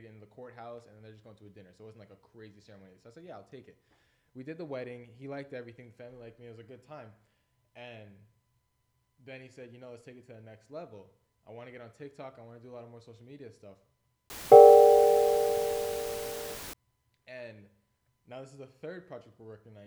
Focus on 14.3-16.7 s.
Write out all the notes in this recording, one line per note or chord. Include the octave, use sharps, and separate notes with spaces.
G#4 A#4 D5 F#5 G5